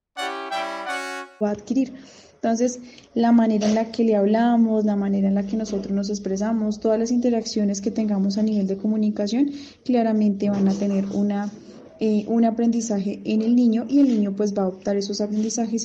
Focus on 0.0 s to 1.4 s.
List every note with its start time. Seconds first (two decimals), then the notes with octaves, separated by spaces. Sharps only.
0.15 C#4 E4 G4 D5 F#5
0.50 G3 C#4 E4 E5 G5
0.84 C#4 F#4 D5 F#5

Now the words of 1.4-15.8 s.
va a adquirir. Entonces, la manera en la que le hablamos, la manera en la que nosotros nos expresamos, todas las interacciones que tengamos a nivel de comunicación, claramente van a tener una eh, un aprendizaje en el niño y el niño pues va a adoptar esos aprendizajes